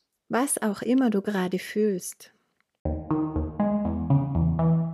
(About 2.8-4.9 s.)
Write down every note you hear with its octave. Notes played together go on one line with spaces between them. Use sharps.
D#2
D#3
D#2
G#3
E2
C#3
E2
E3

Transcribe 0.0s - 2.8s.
was auch immer du gerade fühlst,